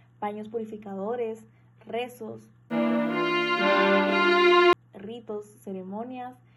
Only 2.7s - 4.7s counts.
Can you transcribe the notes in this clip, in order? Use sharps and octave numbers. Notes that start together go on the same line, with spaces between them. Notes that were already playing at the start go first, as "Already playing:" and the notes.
Already playing: E3 A#3 D4
F4
G3 D4
F4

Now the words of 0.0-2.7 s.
baños purificadores, rezos,